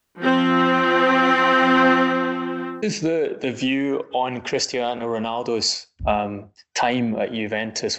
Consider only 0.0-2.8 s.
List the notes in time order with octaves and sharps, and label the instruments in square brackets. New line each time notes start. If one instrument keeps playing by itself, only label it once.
[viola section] F3 C4